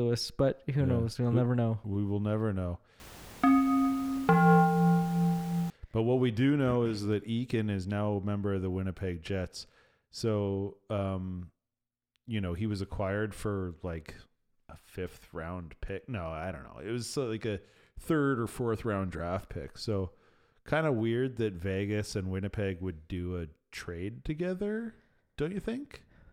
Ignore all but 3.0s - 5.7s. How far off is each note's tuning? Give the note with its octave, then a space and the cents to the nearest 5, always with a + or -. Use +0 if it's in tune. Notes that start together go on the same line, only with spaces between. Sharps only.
C4 +45
F3 -40